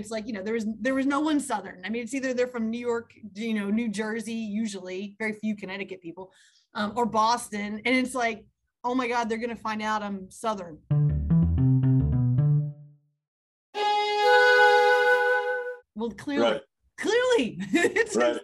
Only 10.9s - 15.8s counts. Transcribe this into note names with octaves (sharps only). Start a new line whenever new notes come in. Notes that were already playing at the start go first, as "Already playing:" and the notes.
D3
D1
E3
E2
C3
C3
D2
B2
D3
G#4
B4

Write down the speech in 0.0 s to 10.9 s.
It's like you know there was there was no one Southern. I mean, it's either they're from New York, you know, New Jersey, usually very few Connecticut people, um, or Boston, and it's like, oh my God, they're gonna find out I'm Southern.